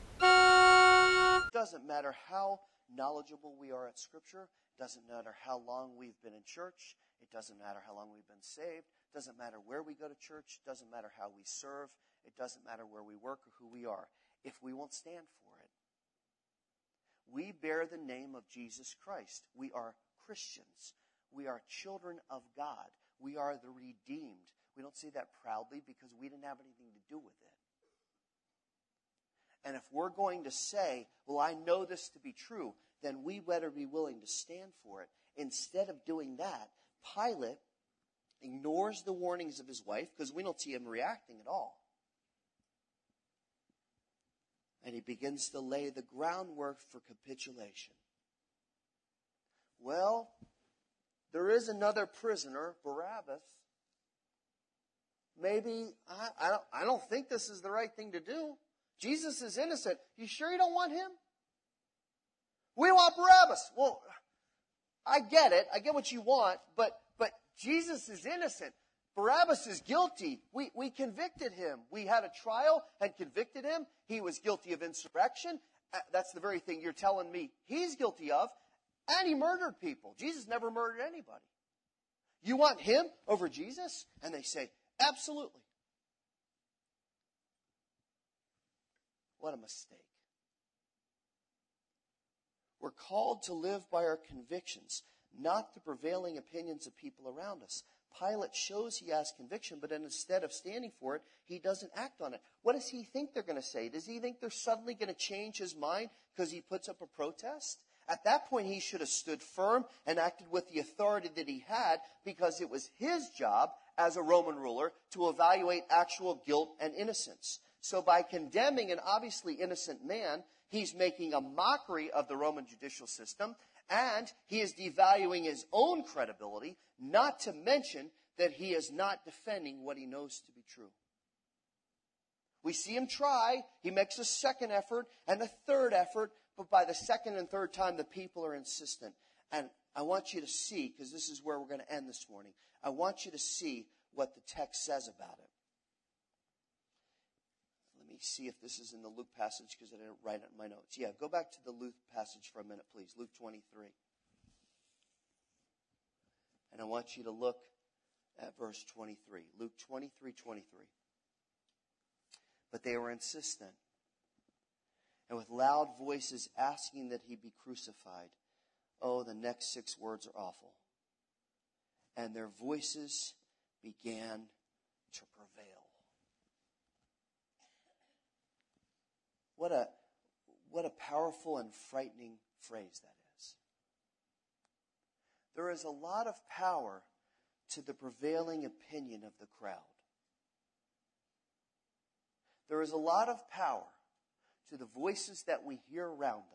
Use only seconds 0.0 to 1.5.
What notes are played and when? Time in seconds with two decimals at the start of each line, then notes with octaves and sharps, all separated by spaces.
0.22 F#4 F#5 C#6 F6